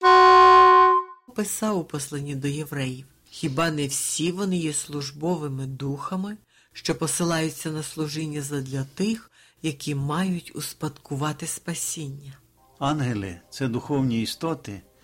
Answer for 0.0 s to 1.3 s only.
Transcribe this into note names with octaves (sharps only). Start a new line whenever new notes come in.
F#4 C6